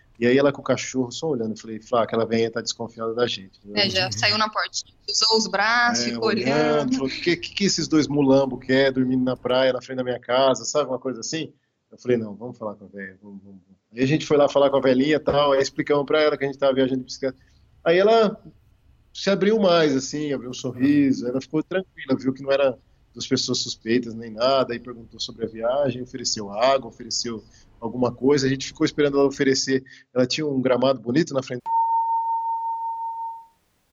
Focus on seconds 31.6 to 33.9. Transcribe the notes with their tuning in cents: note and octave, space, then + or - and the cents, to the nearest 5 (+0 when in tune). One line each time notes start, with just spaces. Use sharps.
A#5 -35